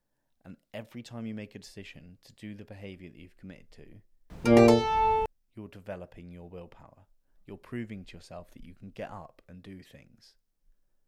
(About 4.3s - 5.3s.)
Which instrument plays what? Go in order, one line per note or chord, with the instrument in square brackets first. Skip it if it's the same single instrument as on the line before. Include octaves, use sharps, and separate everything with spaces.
[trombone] A#2 [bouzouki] A#3
[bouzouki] G4
A4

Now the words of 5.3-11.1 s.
you're developing your willpower. You're proving to yourself that you can get up and do things.